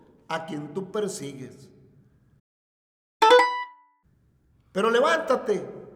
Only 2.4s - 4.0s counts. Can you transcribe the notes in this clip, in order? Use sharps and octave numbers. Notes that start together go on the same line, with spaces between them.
A4
B4
B5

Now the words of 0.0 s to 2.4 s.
a quien tú persigues.